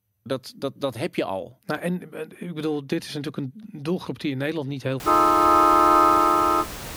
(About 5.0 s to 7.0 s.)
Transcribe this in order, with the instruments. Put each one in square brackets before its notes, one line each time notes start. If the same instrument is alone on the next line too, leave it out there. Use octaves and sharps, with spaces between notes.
[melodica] D#4 F4 G#4 A4